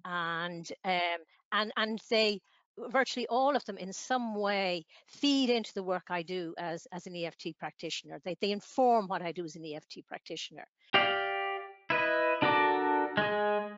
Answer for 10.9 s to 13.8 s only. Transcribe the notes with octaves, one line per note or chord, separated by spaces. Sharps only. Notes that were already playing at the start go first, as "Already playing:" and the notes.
G4 D5 F5
E4 B4 D#5
D4 F#4 A4 A#4 D6
G#3 G#4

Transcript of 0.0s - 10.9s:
and um, and and they virtually all of them in some way feed into the work I do as, as an EFT practitioner. They, they inform what I do as an EFT practitioner.